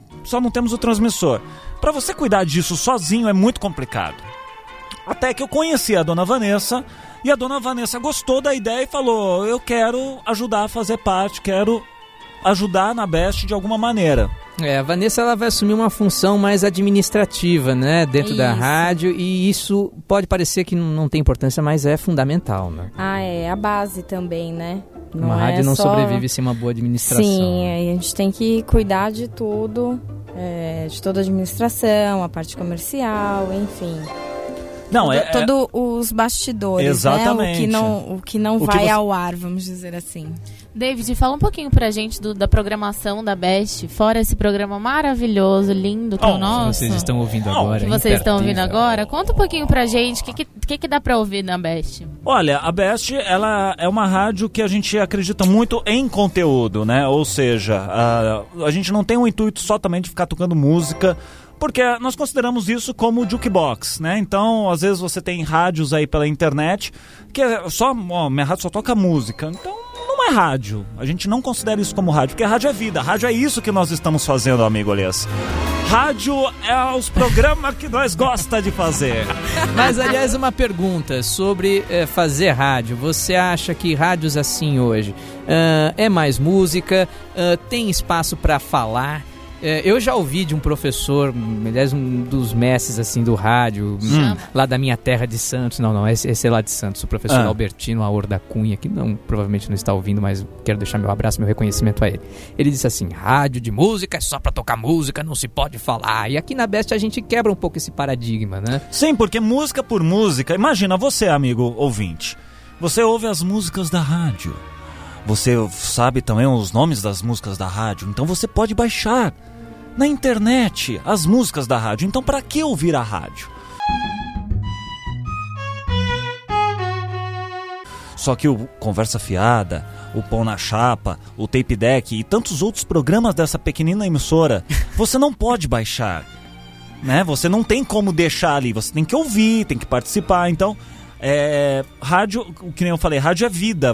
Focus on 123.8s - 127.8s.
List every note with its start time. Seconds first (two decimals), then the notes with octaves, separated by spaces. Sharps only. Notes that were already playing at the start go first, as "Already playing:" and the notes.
Already playing: G#5
123.89 B3
124.04 G#3
124.20 B3
124.35 G#3
124.50 G#2
124.66 G#2 B5
124.86 C#3
125.06 B2
125.26 G#2 D#6
125.57 C#5
125.87 F#2 B4
126.09 B2
126.49 G#2 G#4
126.79 F#4
127.10 F#4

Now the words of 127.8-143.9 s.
Só que o Conversa Fiada, o Pão na Chapa, o Tape Deck e tantos outros programas dessa pequenina emissora, você não pode baixar né? Você não tem como deixar ali, você tem que ouvir, tem que participar. Então, é, rádio, que nem eu falei, rádio é vida.